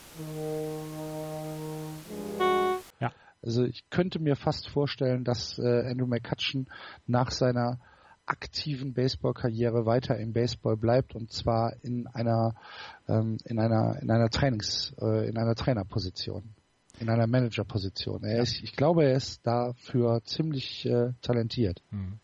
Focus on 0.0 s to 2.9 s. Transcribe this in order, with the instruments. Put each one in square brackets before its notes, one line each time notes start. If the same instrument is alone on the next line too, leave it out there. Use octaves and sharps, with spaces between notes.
[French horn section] D#3
G2 F3 G#3
[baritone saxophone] F#4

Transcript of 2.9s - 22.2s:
Ja. Also ich könnte mir fast vorstellen, dass äh, Andrew McCutcheon nach seiner aktiven Baseballkarriere weiter im Baseball bleibt und zwar in einer ähm, in einer in einer Trainings äh, in einer Trainerposition in einer Managerposition. Er ist, ich glaube, er ist dafür ziemlich äh, talentiert. Hm.